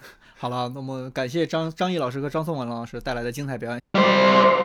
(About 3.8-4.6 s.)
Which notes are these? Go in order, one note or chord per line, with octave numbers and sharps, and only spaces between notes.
G3 C5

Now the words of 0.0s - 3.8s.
好了，那么感谢张张译老师和张颂文老师带来的精彩表演。